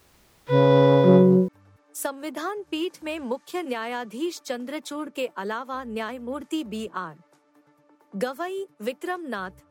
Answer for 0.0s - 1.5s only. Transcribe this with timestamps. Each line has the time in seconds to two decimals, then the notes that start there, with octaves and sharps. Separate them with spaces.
0.49 C#3 B4
1.04 F#3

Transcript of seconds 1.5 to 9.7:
संविधान पीठ में मुख्य न्यायाधीश चंद्रचूड़ के अलावा न्यायमूर्ति B R. Gavai Vikram Nath